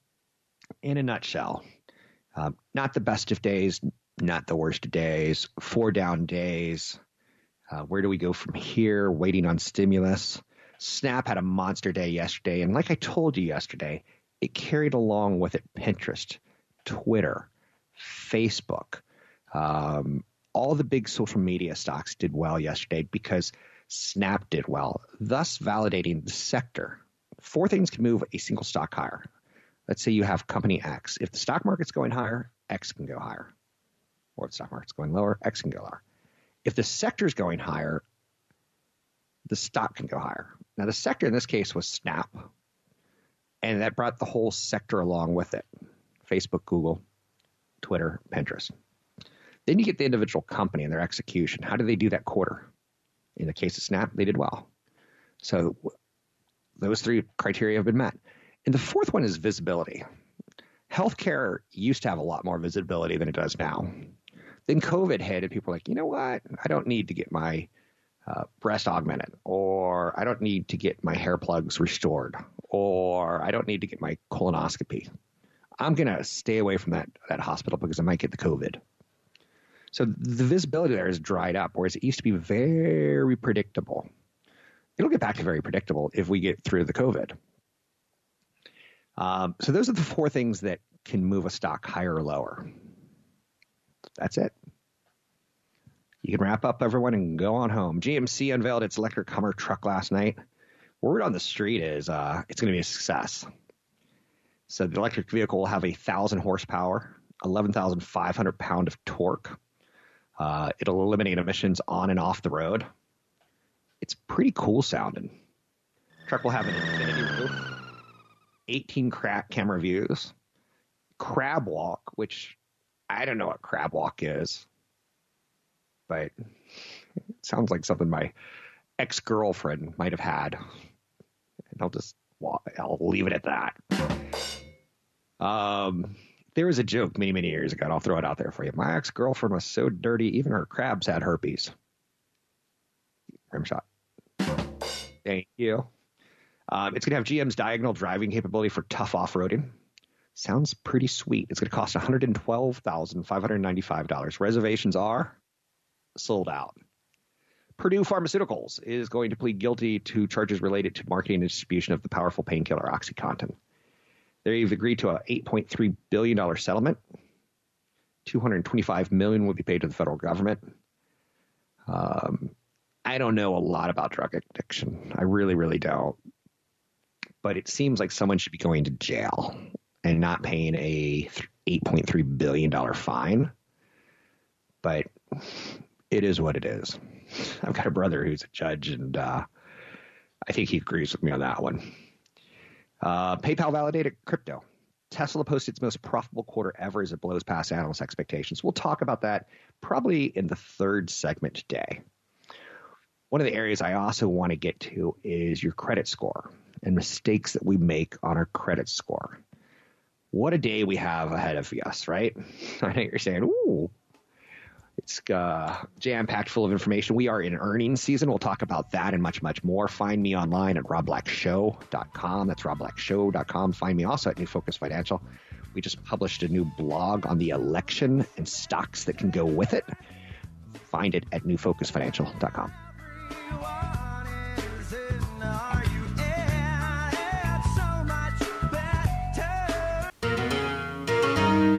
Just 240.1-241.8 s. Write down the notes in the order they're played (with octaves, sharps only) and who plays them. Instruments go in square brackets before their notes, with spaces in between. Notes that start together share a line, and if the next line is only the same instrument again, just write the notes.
[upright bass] E2 [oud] A#2 A#3
[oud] B2 B3
C#3 C#4
A#2 A#3
C#3 C#4
[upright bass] G2 [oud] D#3 D#4